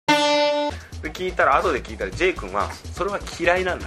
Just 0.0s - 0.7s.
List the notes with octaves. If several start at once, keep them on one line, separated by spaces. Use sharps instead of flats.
D4